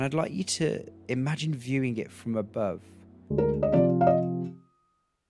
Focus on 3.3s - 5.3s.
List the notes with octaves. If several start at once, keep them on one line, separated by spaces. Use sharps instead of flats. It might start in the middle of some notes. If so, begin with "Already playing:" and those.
Already playing: D2 D3 G#3
A#4
D#5
C3 F3 C4 F4 D5
F5
D#5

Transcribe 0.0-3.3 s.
I'd like you to imagine viewing it from above.